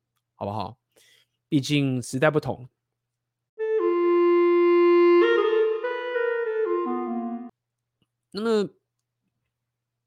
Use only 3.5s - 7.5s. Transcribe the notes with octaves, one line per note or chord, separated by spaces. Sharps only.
A4
F4
A#4
G#4
A4
B4
A#4
A4
F4
B3
A#3